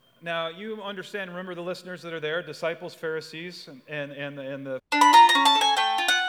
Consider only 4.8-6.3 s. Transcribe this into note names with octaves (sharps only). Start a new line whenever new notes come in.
D4
B5
F4 A#5
A#5
C#4
A5
A4
G#5
A3 G5
F4
F#5